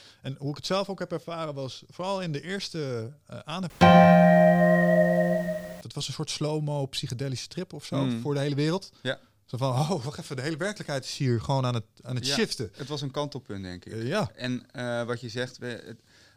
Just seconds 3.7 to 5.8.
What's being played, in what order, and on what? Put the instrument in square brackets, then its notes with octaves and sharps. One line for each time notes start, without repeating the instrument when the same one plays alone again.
[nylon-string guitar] F3 G5 [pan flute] D#5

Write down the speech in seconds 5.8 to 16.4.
het was een soort slow-mo psychedelische trip of zo mm. voor de hele wereld. Ja. Zo van, oh, wacht even, de hele werkelijkheid is hier gewoon aan het, aan het ja, shiften. Het was een kantelpunt, denk ik. Uh, ja. En uh, wat je zegt, we, het,